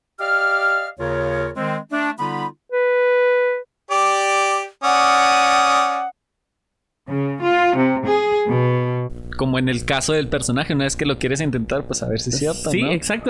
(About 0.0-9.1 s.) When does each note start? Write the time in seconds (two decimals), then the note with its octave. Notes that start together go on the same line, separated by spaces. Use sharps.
0.19 G4 D5 D#5 F5 F6
0.98 D#2 C#3 F4 A#4 C#5
1.56 D#3 G#3 C4
1.91 A3 D4
2.18 D3 G3 B3 D#4 F4 B5
2.72 B4
3.91 G4 D5
4.84 C#4 D5 F#5 D#6
7.09 C#3
7.43 F4
7.77 C3
8.07 G#4
8.48 B2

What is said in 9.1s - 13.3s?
como en el caso del personaje, una vez que lo quieres intentar, pues a ver si es cierto. Sí, exacto.